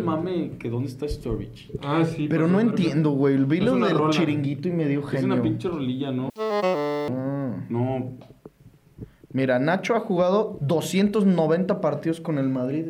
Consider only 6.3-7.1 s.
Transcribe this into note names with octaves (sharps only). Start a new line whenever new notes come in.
A3
G#3
F#3
D3